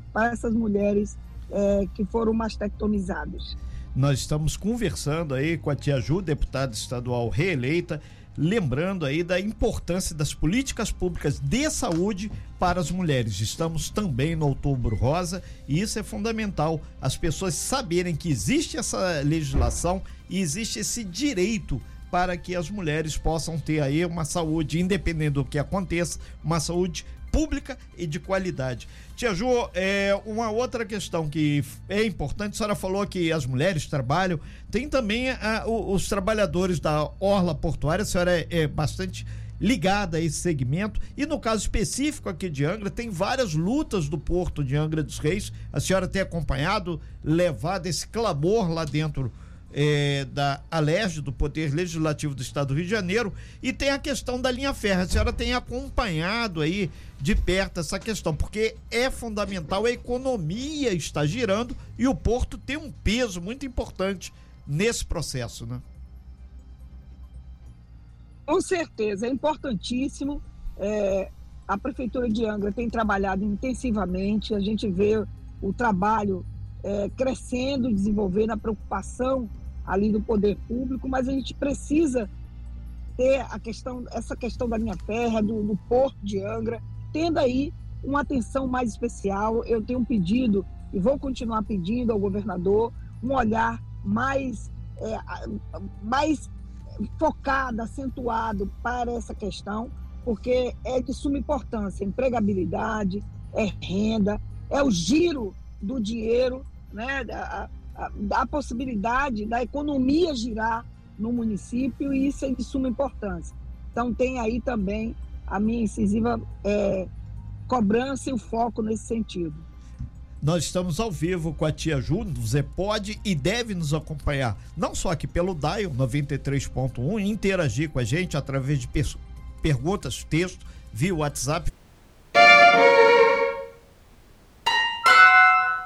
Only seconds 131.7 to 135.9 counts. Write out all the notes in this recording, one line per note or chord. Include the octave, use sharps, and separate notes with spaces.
D5 F5
A#4 C#5
A#5 B5
B4 F#5 C6 E6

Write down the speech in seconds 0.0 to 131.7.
para essas mulheres é, que foram mastectomizadas. Nós estamos conversando aí com a Tia Ju, deputada estadual reeleita, lembrando aí da importância das políticas públicas de saúde para as mulheres. Estamos também no Outubro Rosa e isso é fundamental, as pessoas saberem que existe essa legislação e existe esse direito para que as mulheres possam ter aí uma saúde, independente do que aconteça, uma saúde pública e de qualidade. Tia Ju, é, uma outra questão que é importante, a senhora falou que as mulheres trabalham, tem também a, os, trabalhadores da Orla Portuária, a senhora é, é bastante ligada a esse segmento e no caso específico aqui de Angra tem várias lutas do porto de Angra dos Reis a senhora tem acompanhado levado esse clamor lá dentro é, da Alerj, do Poder Legislativo do Estado do Rio de Janeiro, e tem a questão da linha férrea. A senhora tem acompanhado aí de perto essa questão, porque é fundamental, a economia está girando e o porto tem um peso muito importante nesse processo, né? Com certeza, é importantíssimo. É, a Prefeitura de Angra tem trabalhado intensivamente, a gente vê o trabalho é, crescendo, desenvolvendo a preocupação ali do poder público, mas a gente precisa ter a questão, essa questão da linha férrea, do, do porto de Angra, tendo aí uma atenção mais especial. Eu tenho pedido e vou continuar pedindo ao governador um olhar mais, é, mais focado, acentuado para essa questão, porque é de suma importância. Empregabilidade, é renda, é o giro do dinheiro, né, a possibilidade da economia girar no município e isso é de suma importância. Então tem aí também a minha incisiva é, cobrança e o foco nesse sentido. Nós estamos ao vivo com a tia Ju, você pode e deve nos acompanhar, não só aqui pelo Dial 93.1, interagir com a gente através de perguntas, texto, via WhatsApp